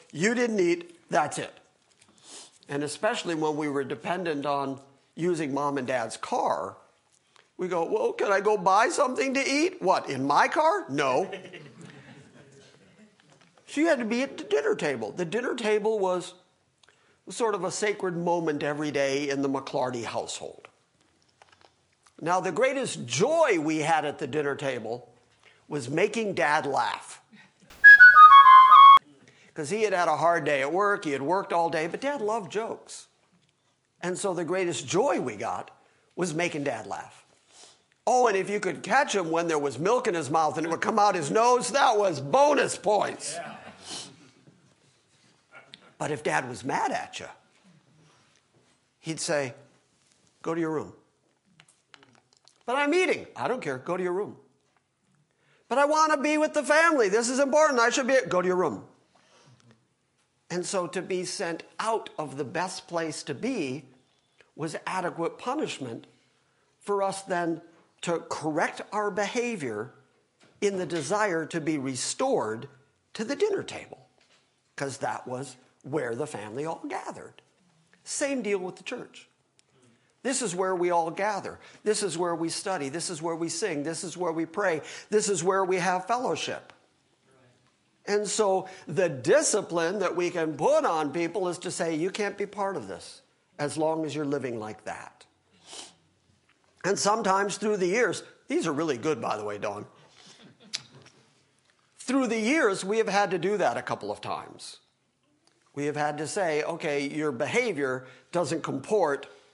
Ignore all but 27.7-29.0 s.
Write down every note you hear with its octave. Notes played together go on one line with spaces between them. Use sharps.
G#6
F#6
D#6
C#6
C6
D#6
C#6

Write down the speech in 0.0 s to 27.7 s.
You didn't eat. That's it. And especially when we were dependent on using mom and dad's car, we go, well, can I go buy something to eat? What, in my car? No. she had to be at the dinner table. The dinner table was sort of a sacred moment every day in the McClarty household. Now, the greatest joy we had at the dinner table was making dad laugh.